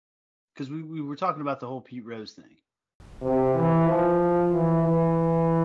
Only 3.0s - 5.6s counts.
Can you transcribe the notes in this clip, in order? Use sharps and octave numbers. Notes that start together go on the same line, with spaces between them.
C3
E3
F3
E3
E3